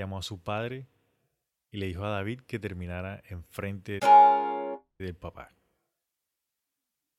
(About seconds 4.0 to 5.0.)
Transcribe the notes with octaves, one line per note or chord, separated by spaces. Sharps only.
G#3 C#4 F4 A#4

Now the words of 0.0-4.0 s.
llamó a su padre y le dijo a David que terminara enfrente